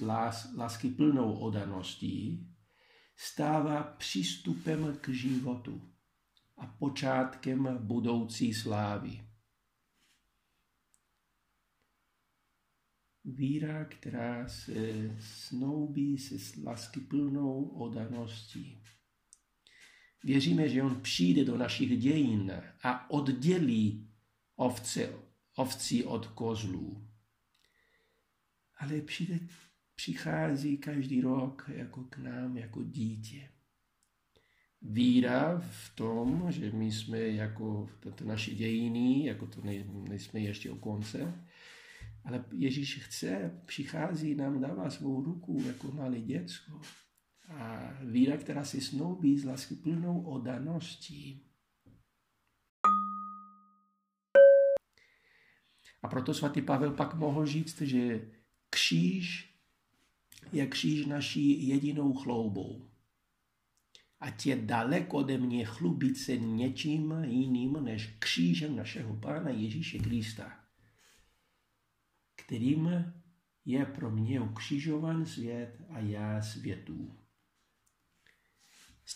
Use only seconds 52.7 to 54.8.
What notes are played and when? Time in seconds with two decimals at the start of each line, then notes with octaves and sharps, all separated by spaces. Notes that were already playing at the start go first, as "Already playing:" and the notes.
52.84 D#6
54.35 C#5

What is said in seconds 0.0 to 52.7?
lás, lásky plnou odaností, stává přístupem k životu a počátkem budoucí slávy. Víra, která se snoubí se s lásky plnou odaností. Věříme, že on přijde do našich dějin a oddělí ovce, ovci od kozlů. Ale přijde, přichází každý rok jako k nám, jako dítě. Víra v tom, že my jsme jako to naše dějiny, jako to ne, nejsme ještě u konce, ale Ježíš chce, přichází, nám dává svou ruku jako malé děcko a víra, která se snoubí s lásky plnou odaností.